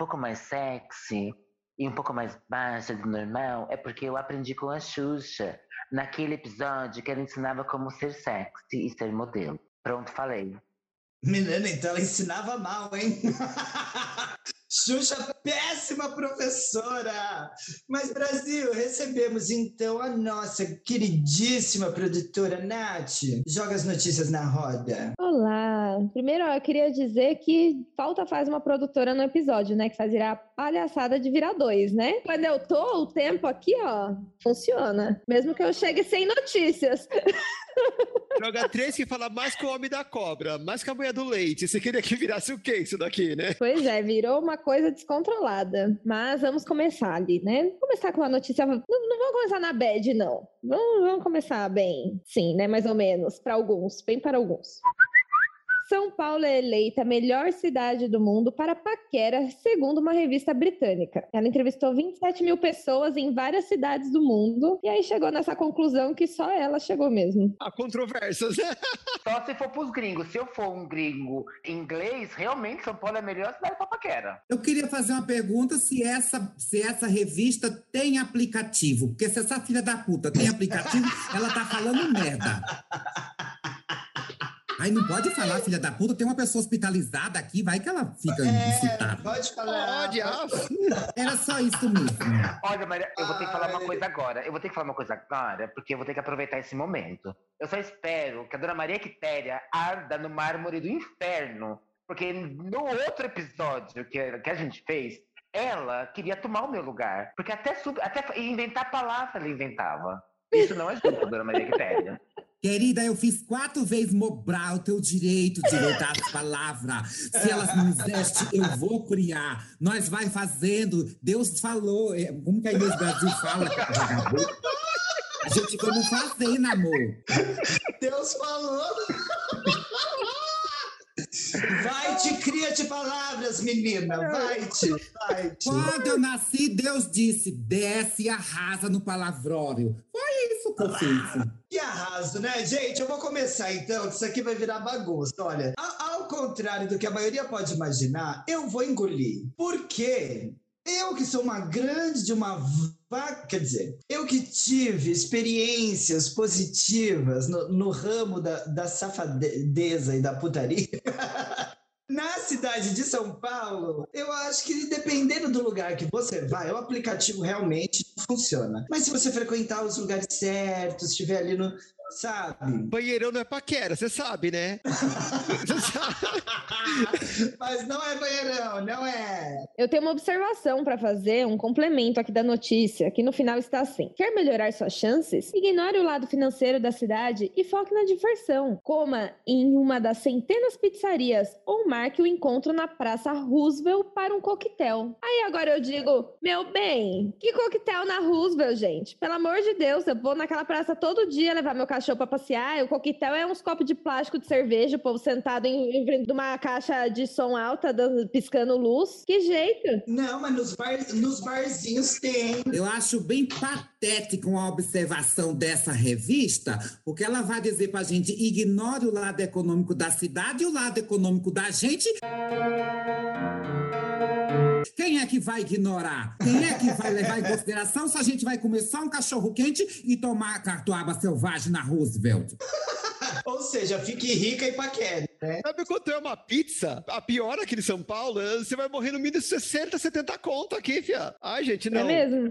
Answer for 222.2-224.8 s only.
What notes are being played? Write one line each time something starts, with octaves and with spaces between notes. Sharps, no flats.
A#3
A#3
A#3
A#3
F2
D3
A#3
A#3
D3